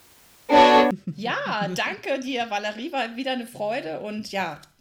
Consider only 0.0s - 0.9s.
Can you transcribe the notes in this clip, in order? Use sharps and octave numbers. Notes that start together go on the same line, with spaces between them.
B3 D4 F#4 A4 C#5